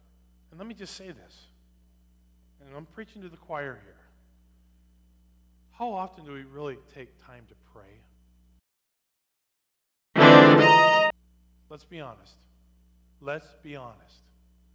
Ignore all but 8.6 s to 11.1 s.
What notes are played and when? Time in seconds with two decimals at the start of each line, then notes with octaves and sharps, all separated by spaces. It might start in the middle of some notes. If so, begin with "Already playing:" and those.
10.18 D3 E3 F3 G#3 C4 D4
10.58 D#5 A#5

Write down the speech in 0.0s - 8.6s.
And let me just say this. And I'm preaching to the choir here. How often do we really take time to pray?